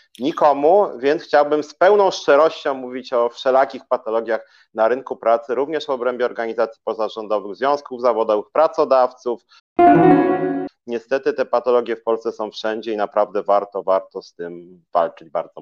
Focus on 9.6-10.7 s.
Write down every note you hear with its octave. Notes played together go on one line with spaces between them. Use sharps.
F4
D4
E3
F#4
C#4